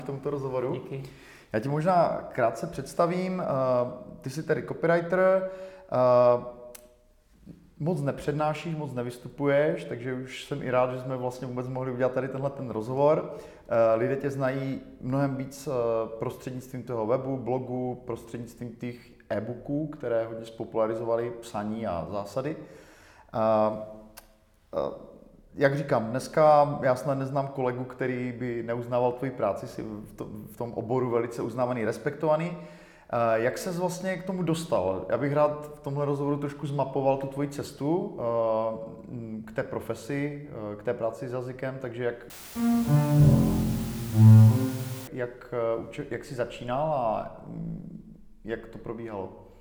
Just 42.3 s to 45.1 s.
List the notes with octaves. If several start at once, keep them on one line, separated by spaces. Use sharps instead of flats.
A#3
D3
F1
A#2
A2
C3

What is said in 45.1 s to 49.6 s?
jak, jak jsi začínal a jak to probíhalo?